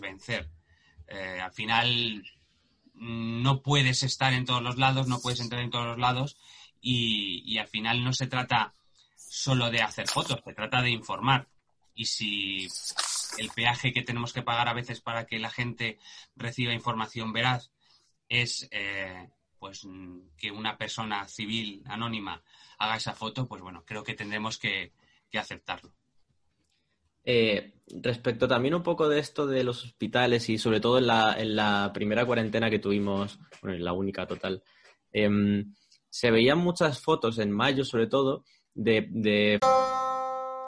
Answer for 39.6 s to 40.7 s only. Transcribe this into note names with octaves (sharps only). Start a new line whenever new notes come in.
C4